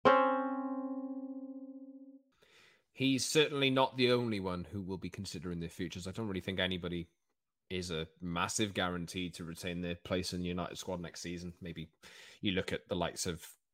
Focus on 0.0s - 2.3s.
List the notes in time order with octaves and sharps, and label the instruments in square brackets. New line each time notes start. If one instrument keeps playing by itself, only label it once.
[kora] C4 C#4 C5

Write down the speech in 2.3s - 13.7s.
He's certainly not the only one who will be considering their futures. I don't really think anybody is a massive guarantee to retain their place in the United squad next season. Maybe you look at the likes of